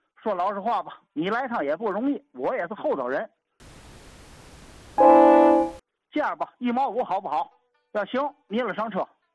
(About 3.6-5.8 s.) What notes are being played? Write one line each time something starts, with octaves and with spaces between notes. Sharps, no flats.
B3 D4 E4 C5 G#5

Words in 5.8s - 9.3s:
这样吧，一毛五好不好？要行，你了上车。